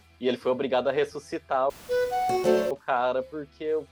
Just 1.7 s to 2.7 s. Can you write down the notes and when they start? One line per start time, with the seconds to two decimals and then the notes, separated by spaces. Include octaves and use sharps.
1.89 B4
2.11 F#5
2.29 F#4
2.44 F#3 A3 D4 C5